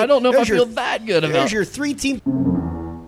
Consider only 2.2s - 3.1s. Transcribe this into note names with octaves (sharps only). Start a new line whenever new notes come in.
C3
F#2
F2
E2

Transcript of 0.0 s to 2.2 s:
I don't know if I your- feel that good about. There's your three team